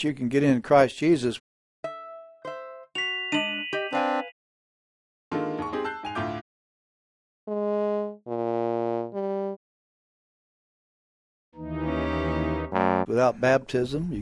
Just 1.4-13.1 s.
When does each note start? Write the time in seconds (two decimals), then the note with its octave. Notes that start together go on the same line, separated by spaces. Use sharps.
1.84 E5
2.45 C5 E5
2.95 F#4 B6 F7
3.32 G#3 D4 D#7 F#7
3.73 G4 D#5
3.93 C4 D4 B4 F5 G#5
5.31 D3 D#3 G#3 A#3 F4 A4
5.59 D#2 G#3 C#6
5.72 G#3 C4 D#4 G4 G#4
5.84 A5 E6 F#6 G6 C7
6.03 G#2 G#5 F7
6.15 D2 A2 F4 E5 D6 G6
7.48 G#3
8.27 A#2
9.13 G3
11.55 D#2 E3 D#4
11.84 C#4 G4
12.72 F#2 A3 D5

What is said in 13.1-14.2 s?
without baptism. You